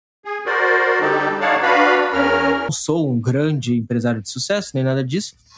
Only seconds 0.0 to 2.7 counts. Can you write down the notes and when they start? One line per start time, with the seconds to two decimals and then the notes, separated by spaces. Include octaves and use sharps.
0.25 G#4
0.46 F#4 A#4 C5 D5
1.01 D3 G3 D#4 G4 A4
1.41 D#4 C#5 D5 F5 F#5 A5
1.62 D4 F#4 B4 F5 B5
2.13 E2 C#4 A#4 F6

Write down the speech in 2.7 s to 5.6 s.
sou um grande empresário de sucesso, nem nada disso,